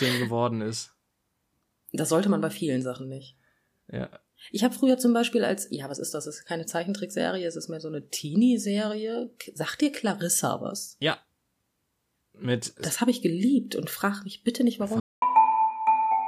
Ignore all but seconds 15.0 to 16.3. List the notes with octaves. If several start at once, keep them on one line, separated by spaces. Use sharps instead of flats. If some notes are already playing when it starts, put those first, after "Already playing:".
B5
A5
A5
G5